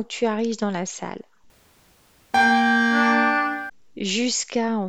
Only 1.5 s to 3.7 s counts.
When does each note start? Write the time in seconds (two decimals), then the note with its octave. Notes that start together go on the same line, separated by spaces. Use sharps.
2.34 A#3 G5
2.93 D4